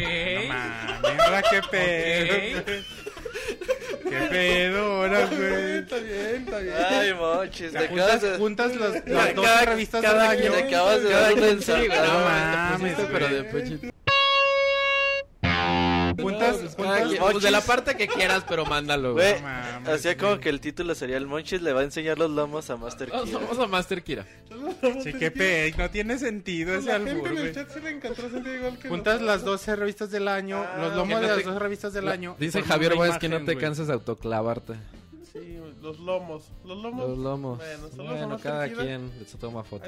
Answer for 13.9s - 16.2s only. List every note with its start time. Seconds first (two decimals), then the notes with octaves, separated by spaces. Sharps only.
14.08 C#5
15.44 F2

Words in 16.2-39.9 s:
Juntas- juntas- pues de la parte que quieras, pero mándalo, güey. No mames, hacía como que el título sería el Monchis le va a enseñar los lomos a Master Kira. vamos a Master Kira. Sí, qué pedo. No tiene sentido Pues ese albur, en el güey. chat sí le encantó sentir igual que Juntas las 12 revistas del año, Ah, los que lomos de las 12 revistas del año. Dice forman Javier Báez que no te güey. canses de autoclavarte. Sí, los lomos. Los lomos. Los lomos. Bueno, Bueno, cada quien se toma fotos.